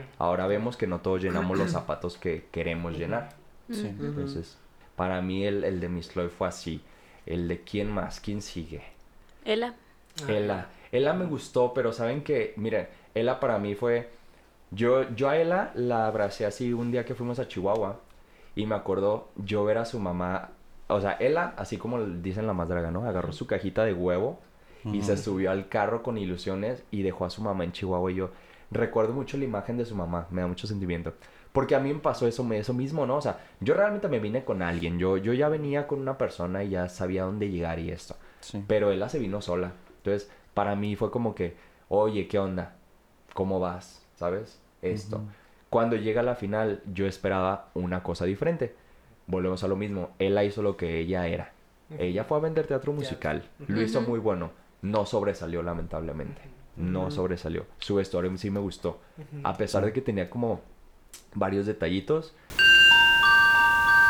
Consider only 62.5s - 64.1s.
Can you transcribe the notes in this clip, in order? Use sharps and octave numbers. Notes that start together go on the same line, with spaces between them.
G6 F7
F7
A#5
D6 G6
A#5
D6 G6